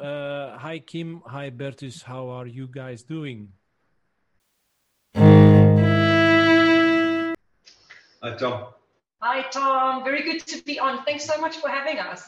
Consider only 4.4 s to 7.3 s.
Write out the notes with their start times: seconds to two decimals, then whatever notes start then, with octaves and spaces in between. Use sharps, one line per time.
5.17 G#2 D#3
5.82 E4